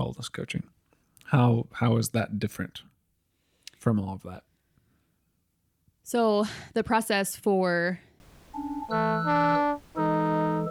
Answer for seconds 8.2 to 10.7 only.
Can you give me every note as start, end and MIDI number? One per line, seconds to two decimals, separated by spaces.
8.54 8.81 61
8.54 8.81 62
8.91 9.55 52
8.91 9.19 57
8.91 9.55 88
8.91 9.55 90
9.25 9.72 62
9.97 10.66 52
9.97 10.66 56
9.97 10.62 63
9.97 10.66 69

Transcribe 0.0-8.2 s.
wellness coaching. How how is that different from all of that? So the process for